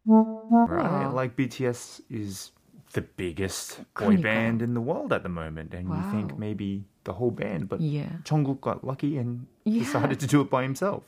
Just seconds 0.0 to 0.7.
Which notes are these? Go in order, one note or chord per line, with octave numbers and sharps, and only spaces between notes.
A3
A#3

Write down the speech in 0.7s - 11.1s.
right? Wow. Like BTS is the biggest boy 그러니까요. band in the world at the moment, and you think Wow. maybe the whole band, but Yeah. Jungkook got lucky and Yeah. decided to do it by himself.